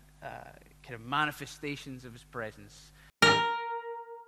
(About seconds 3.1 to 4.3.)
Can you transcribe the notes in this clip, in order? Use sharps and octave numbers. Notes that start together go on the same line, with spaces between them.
A#4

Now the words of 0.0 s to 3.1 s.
uh, kind of manifestations of His presence.